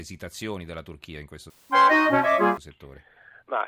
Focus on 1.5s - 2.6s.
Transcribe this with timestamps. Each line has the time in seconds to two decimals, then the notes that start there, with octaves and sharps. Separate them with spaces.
1.72 C#4 B4 C#5 G5 C6
1.90 D#4 F#4 D#5
2.10 B2 C#4
2.24 C#5 D#5 E5 D6
2.39 G3 A#3 F4 G#4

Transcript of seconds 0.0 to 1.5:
esitazioni della Turchia in questo